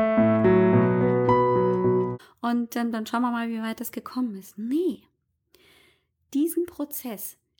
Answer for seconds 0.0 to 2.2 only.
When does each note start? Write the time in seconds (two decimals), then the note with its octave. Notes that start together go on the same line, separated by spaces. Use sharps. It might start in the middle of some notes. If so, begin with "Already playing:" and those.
Already playing: A3
0.17 A2
0.44 F#3
0.73 B2
1.01 B3
1.28 B2 B5
1.56 F#3
1.84 B2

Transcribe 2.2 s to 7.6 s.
und ähm, dann schauen wir mal, wie weit das gekommen ist. Nee. Diesen Prozess